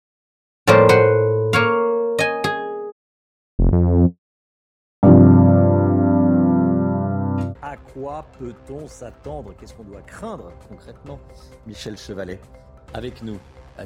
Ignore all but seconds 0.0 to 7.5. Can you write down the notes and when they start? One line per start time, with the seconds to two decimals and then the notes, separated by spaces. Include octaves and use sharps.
0.67 A2 F3 G3 A#3 C5
0.89 B4 C5 F#5 C6
1.53 A#3 C#5 F5
2.19 D#5 G#5
2.44 G#4
3.59 F1
3.73 F2
5.03 G2 C3 F3